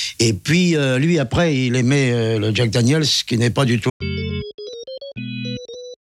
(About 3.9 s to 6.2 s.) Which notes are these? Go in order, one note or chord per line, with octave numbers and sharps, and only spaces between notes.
F2 C#3 F#3 A3 G4
A4
G#4
G#4
B4
A#4
C5
C#5
B2 G#3 B3
B4
A#4
B4